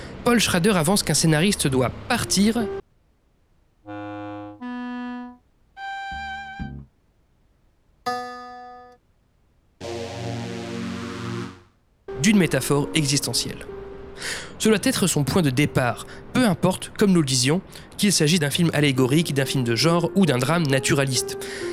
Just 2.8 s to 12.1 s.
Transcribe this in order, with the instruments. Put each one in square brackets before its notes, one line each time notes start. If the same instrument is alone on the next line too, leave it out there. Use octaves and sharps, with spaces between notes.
[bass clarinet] G#2
B3
[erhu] G5
[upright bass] D2
C#2 B3
[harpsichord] B3
[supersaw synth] F#2 A#2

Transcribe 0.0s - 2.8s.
Paul Schrader avance qu'un scénariste doit partir